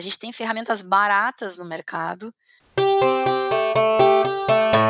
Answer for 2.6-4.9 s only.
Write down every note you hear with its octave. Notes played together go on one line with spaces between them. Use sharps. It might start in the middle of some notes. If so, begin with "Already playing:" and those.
G4
C4
G4
A3
A3
G4
G4
A3
A2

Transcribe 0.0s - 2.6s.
A gente tem ferramentas baratas no mercado